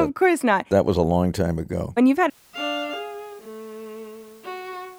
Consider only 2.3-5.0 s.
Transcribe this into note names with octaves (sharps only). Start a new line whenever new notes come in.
D4 F5
G#4
A3
F#4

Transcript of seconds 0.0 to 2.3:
of course not. that was a long time ago. And you've had